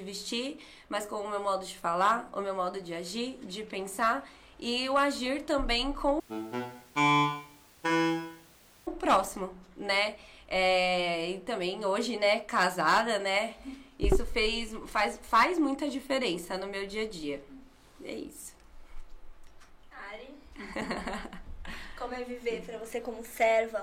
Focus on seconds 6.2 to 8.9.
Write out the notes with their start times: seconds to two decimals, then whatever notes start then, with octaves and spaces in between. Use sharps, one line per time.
6.30 A2
6.52 B2
6.96 D3
7.85 E3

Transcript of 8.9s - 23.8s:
o próximo, né? É, e também hoje, né, casada, né? Isso fez, faz, faz muita diferença no meu dia a dia. É isso. Como é viver para você como serva,